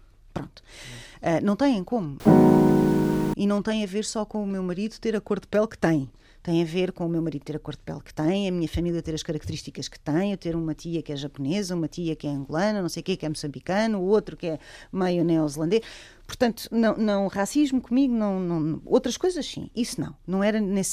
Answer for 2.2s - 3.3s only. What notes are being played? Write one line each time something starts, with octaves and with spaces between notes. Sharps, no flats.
G#2 D#3 F#3 B3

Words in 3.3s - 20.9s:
E não tem a ver só com o meu marido ter a cor de pele que tem. Tem a ver com o meu marido ter a cor de pele que tem, a minha família ter as características que tem, eu ter uma tia que é japonesa, uma tia que é angolana, não sei o quê, que é moçambicano, o outro que é meio neozelandês. Portanto, não, não racismo comigo, não, não, outras coisas sim, isso não, não era nesse